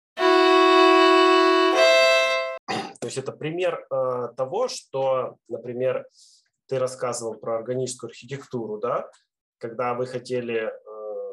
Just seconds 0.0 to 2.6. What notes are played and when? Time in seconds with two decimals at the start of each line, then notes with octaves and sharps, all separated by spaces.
0.19 E4 F#4
1.74 C5 E5